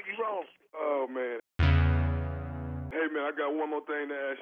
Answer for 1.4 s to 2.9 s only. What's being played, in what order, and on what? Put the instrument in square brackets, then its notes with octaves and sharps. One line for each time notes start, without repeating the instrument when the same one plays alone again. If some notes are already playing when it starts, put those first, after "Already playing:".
[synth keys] E2 C#3